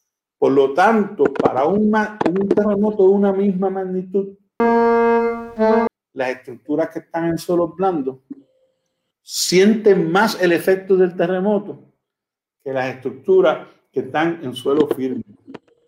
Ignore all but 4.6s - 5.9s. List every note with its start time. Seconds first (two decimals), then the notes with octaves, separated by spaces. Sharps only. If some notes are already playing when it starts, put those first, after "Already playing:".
Already playing: A#3
5.59 A3
5.69 A#3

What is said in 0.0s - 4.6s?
Por lo tanto, para una, un terremoto de una misma magnitud,